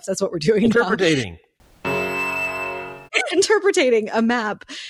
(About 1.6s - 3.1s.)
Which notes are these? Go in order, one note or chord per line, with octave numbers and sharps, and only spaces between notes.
F#2 C#3 E7